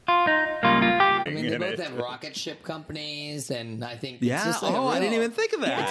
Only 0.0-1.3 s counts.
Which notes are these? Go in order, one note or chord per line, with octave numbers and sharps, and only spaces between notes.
F4
D#4
C#2 C#3 G3 A#3 F4
F4
G4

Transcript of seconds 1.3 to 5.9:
I mean, they in both it. have rocket ship companies, and I think it's Yeah. just like a oh, I didn't even think of that.